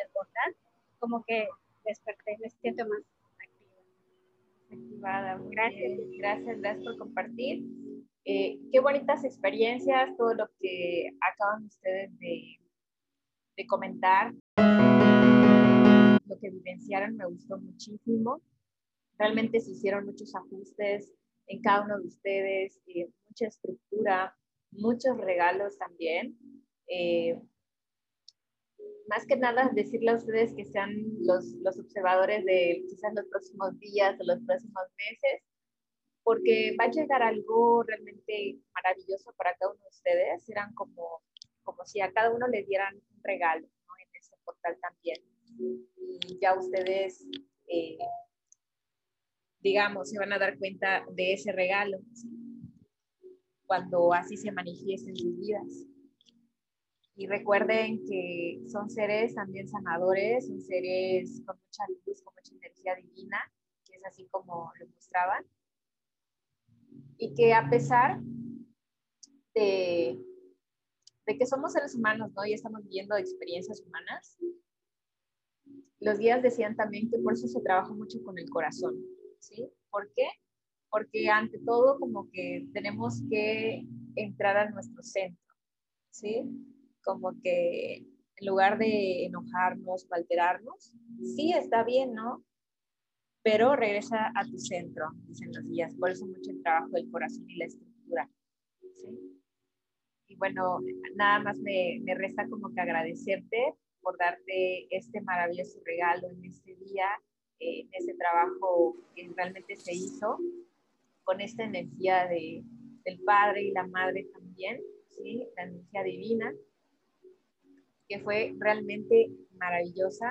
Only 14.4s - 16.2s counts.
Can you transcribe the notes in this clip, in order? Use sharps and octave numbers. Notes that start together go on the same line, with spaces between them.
G#3 E5
B2
G#3
B2
G#3
B2
G#3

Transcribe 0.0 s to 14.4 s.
del portal, como que desperté, me siento más activa. Activada. Gracias, gracias, gracias por compartir. Eh, qué bonitas experiencias, todo lo que acaban ustedes de, de comentar